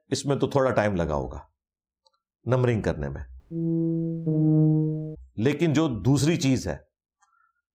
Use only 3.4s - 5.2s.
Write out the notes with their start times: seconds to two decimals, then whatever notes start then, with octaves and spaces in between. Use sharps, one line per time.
3.51 E3
4.26 D#3